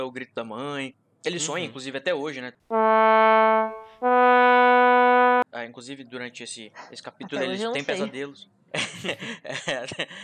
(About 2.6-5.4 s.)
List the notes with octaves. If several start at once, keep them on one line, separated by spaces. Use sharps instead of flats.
A3
B3